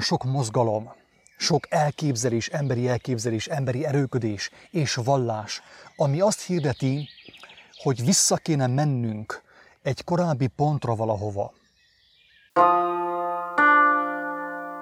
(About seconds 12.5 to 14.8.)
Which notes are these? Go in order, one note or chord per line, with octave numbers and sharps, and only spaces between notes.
F3 F4 D#6
D4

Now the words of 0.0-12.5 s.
sok mozgalom, sok elképzelés, emberi elképzelés, emberi erőködés és vallás, ami azt hirdeti, hogy vissza kéne mennünk egy korábbi pontra valahova,